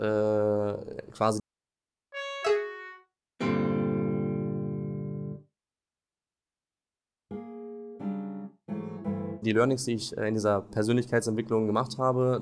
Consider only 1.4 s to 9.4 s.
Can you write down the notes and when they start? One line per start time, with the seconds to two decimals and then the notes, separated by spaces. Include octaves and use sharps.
2.14 C#5
2.44 F#4 G#4 E5
3.41 G2 A#2 D3 G3 C4
7.31 A#3 G#4
7.99 C#3 F#3 G3 D4
8.68 G#2 E3 F#3 A3
9.04 D2 G2 E3 A3 E4